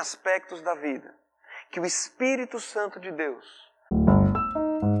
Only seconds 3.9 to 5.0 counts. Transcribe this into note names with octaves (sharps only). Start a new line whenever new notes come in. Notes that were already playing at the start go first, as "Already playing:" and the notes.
D1
G1
E6
D#4
G#2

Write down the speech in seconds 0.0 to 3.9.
aspectos da vida que o Espírito Santo de Deus